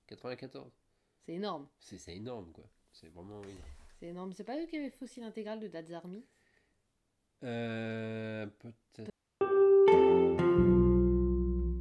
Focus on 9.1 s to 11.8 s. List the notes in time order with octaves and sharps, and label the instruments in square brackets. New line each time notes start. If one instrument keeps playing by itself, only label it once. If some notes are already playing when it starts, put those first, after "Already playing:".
[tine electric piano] G4
[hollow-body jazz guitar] F2 A4
F3
[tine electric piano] B1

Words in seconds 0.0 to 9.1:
94. C'est énorme. C'est c'est énorme, quoi. C'est vraiment énorme. C'est énorme. C'est pas eux qui avaient fait aussi l'intégrale de Dad's Army Euh, peut-être.